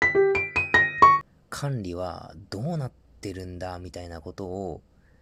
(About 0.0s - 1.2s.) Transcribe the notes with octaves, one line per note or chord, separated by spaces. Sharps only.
B6
G4
D7
D#7
A#6
C#6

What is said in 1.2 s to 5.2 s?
管理はどうなってるんだみたいなことを